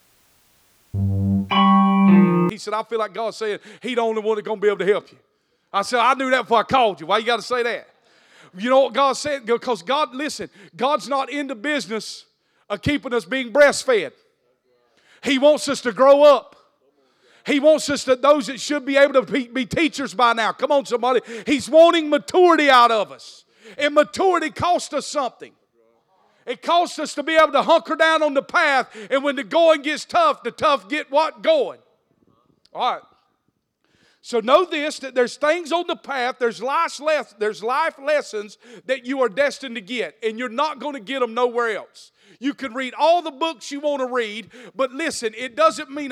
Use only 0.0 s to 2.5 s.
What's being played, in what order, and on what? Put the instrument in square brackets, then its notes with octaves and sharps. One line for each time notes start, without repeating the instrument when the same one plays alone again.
[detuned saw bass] G2
[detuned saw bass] G3 [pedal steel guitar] G5 B5 C#6
[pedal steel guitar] D#3 F3